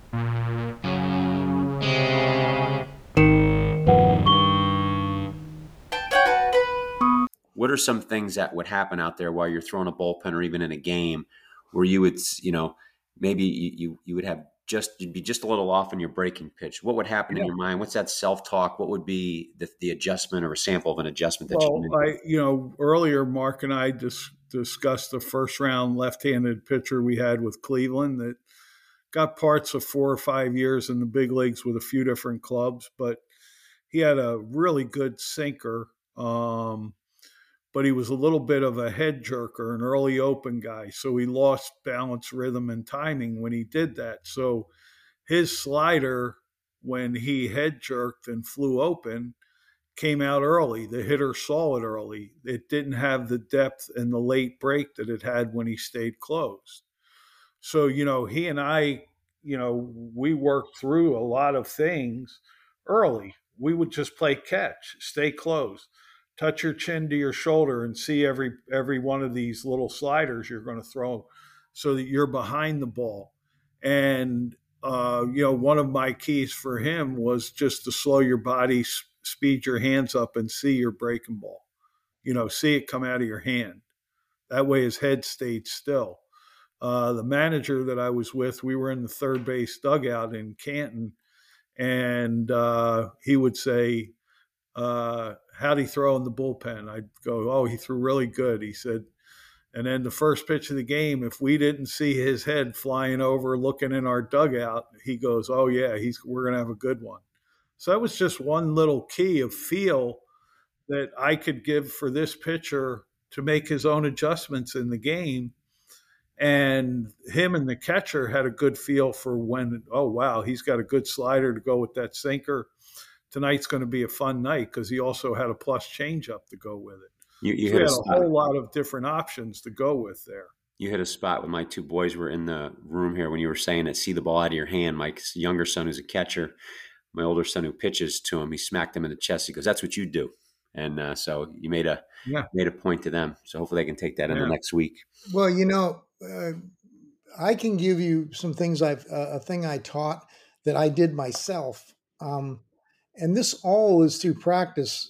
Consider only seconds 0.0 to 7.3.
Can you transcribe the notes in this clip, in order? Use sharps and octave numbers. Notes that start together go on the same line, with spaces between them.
A#2
F#2 C#3
C3 G#3
G#1 D#3 C#7 E7
E1 G2 F3 B4 F#5
G2 C#6 G7
G5 A5
C#5 F#5 G5
F#4 B4 A5
B4 B5
B3 C#6 D#6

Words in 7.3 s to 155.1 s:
what are some things that would happen out there while you're throwing a bullpen or even in a game? where you would, you know, maybe you, you would have just you'd be just a little off in your breaking pitch. What would happen yeah. in your mind? What's that self talk? What would be the, the adjustment or a sample of an adjustment that well, you I you know earlier Mark and I dis- discussed the first round left handed pitcher we had with Cleveland that got parts of four or five years in the big leagues with a few different clubs, but he had a really good sinker. Um, but he was a little bit of a head jerker, an early open guy. So he lost balance, rhythm, and timing when he did that. So his slider, when he head jerked and flew open, came out early. The hitter saw it early. It didn't have the depth and the late break that it had when he stayed closed. So, you know, he and I, you know, we worked through a lot of things early. We would just play catch, stay closed touch your chin to your shoulder and see every every one of these little sliders you're going to throw so that you're behind the ball. And uh, you know one of my keys for him was just to slow your body speed your hands up and see your breaking ball. You know see it come out of your hand. That way his head stayed still. Uh, the manager that i was with we were in the third base dugout in canton and uh, he would say uh, how'd he throw in the bullpen? I'd go, oh, he threw really good. He said, and then the first pitch of the game, if we didn't see his head flying over, looking in our dugout, he goes, oh yeah, he's we're gonna have a good one. So that was just one little key of feel that I could give for this pitcher to make his own adjustments in the game. And him and the catcher had a good feel for when, oh wow, he's got a good slider to go with that sinker tonight's going to be a fun night because he also had a plus changeup to go with it. You, you so had a, a whole lot of different options to go with there. You hit a spot when my two boys were in the room here when you were saying that see the ball out of your hand. My younger son, who's a catcher, my older son who pitches to him, he smacked him in the chest. He goes, "That's what you do." And uh, so you made a yeah. made a point to them. So hopefully they can take that yeah. in the next week. Well, you know, uh, I can give you some things I've uh, a thing I taught that I did myself. Um, and this all is through practice.